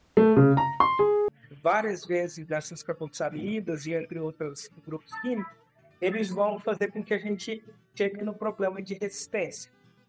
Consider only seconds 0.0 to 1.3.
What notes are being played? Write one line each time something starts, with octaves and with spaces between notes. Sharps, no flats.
A3
C#3
A#5
C6
G#4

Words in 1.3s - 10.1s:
várias vezes dessas carboxamidas e entre outros grupos químicos, eles vão fazer com que a gente chegue no problema de resistência.